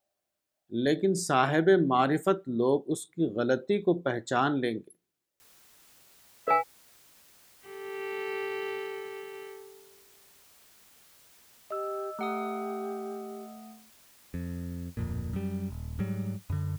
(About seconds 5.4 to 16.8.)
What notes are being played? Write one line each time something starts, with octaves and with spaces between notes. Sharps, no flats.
B4 E5 G#5
G4 A4
G4 D#5 E6
A3 G4 F#5 D#6
F2
D1 F2 A#2
F#2 G3
D#1
G#2 F#3 G3
F#2 D3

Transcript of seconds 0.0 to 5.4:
لیکن صاحب معرفت لوگ اس کی غلطی کو پہچان لیں گے۔